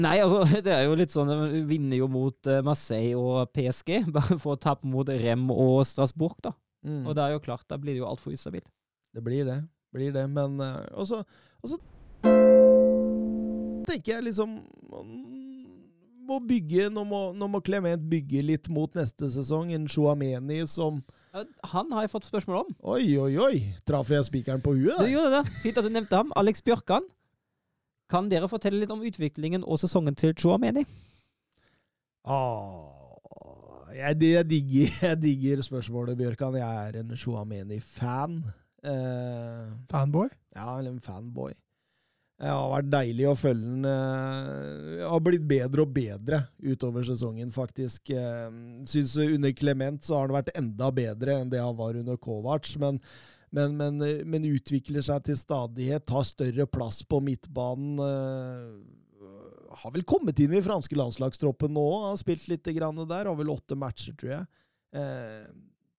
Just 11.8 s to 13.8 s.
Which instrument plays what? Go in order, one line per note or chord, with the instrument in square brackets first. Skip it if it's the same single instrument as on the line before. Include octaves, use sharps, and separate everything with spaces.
[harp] A3 D4 F4 C5 E5